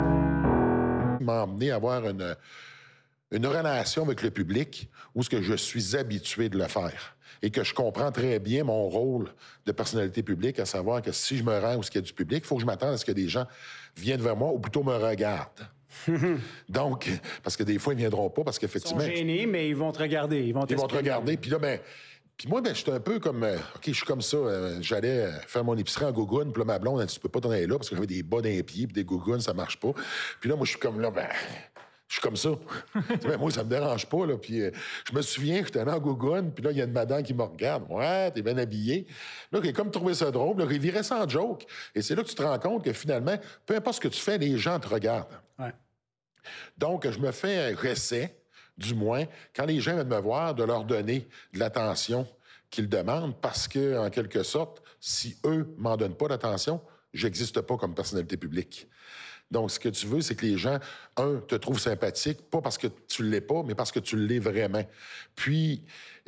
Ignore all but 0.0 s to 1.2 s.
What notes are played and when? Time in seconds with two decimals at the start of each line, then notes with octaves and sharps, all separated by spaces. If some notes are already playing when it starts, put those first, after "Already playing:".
Already playing: C#2 C#3 E3
0.44 E1 E2 E3
1.00 B2